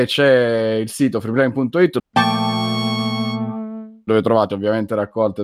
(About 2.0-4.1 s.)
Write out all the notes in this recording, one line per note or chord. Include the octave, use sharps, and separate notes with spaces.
A#2 F3 A3 A#3 G5 A5 C#6 D6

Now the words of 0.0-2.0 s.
c'è il sito freeplane.it